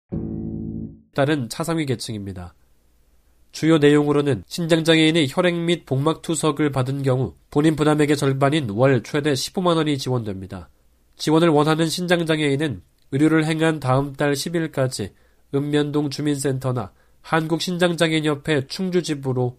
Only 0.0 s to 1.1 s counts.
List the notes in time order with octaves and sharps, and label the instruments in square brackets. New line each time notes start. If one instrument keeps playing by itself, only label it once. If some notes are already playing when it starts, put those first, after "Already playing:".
[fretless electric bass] A1 D#2 A2 F#3